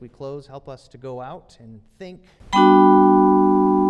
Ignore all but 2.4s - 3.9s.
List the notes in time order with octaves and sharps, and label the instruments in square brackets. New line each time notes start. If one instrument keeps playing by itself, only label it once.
[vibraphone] G3 B3 D4 F#4 G5 B5